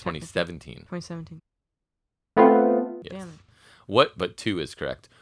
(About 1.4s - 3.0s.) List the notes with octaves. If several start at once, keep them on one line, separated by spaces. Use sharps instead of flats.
A3 B3 C4 F4